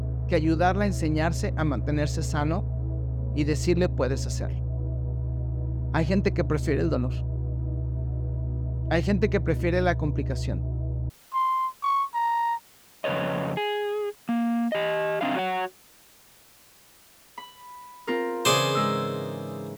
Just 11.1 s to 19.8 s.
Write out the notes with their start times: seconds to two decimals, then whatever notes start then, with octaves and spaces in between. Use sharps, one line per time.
11.34 C6
11.83 C#6
12.14 A#5
13.04 F2 C#3 B4 C#5 D#5
13.57 G#4
14.29 A#3
14.72 G4 D#5
15.21 C4 D4 D#4 F5
15.35 F#4 C#5 F#5
17.38 B5
18.07 C4 F4 A#4
18.45 C#3 E3 G#4 C5 D5 G#5
18.75 G#2 E6